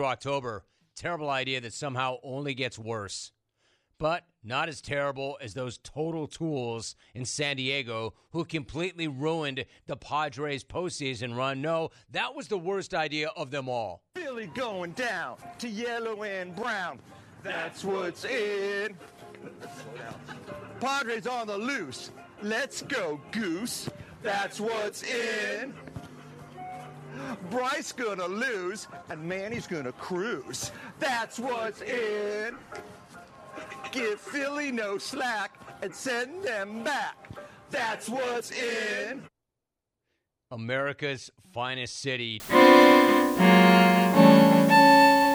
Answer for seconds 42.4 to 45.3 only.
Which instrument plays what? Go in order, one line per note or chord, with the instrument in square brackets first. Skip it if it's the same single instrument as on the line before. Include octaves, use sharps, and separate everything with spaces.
[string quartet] B3 C4 D4 F4 C5 D5
F#3 G#3 A#3 F4
E3 G3 A3 C#4 D4
C#4 A5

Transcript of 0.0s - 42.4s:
October, terrible idea that somehow only gets worse. But not as terrible as those total tools in San Diego who completely ruined the Padres postseason run. No, that was the worst idea of them all. Billy going down to yellow and brown. That's what's in. Padres on the loose. Let's go, Goose. That's what's in. Bryce gonna lose, and Manny's gonna cruise. That's what's in. Give Philly no slack and send them back. That's what's in. America's finest city